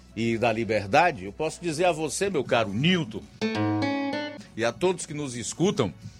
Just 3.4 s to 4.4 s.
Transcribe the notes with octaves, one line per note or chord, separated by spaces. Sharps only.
A3
G#2
C#4
D4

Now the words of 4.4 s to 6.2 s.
e a todos que nos escutam,